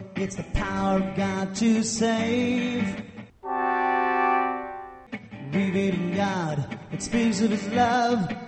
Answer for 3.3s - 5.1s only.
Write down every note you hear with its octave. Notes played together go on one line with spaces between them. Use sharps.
C4 F#4 G4 D5 A5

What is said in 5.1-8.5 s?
Revealing God, it speaks of His love,